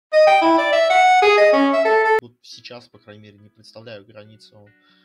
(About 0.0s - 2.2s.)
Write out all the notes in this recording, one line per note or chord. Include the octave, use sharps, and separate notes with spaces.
D#5
G5
E4
D5
E5
F#5
G#4
D#5
C#4
E5
A4
A4